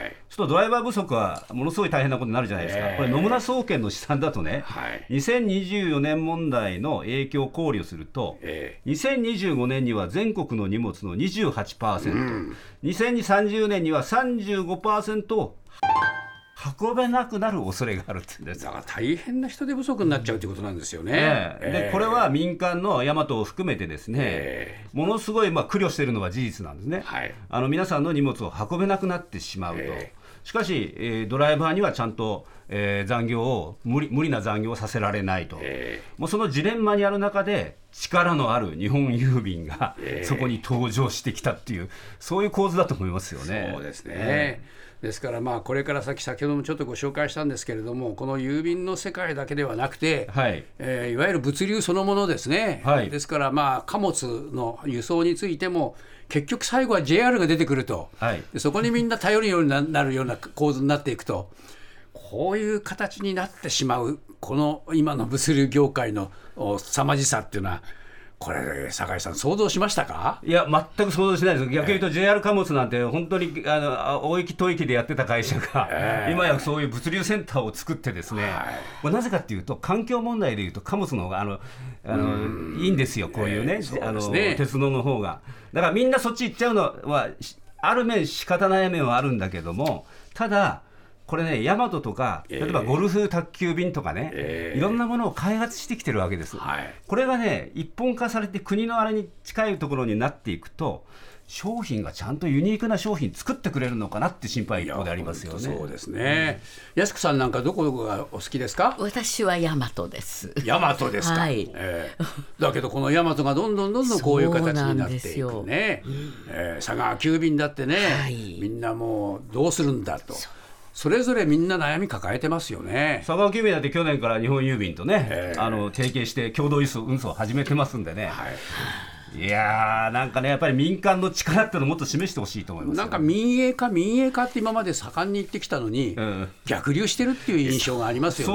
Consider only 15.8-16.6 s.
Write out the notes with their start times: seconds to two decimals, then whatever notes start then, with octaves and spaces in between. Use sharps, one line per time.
15.83 G5
15.89 A5
15.96 C6
16.02 G6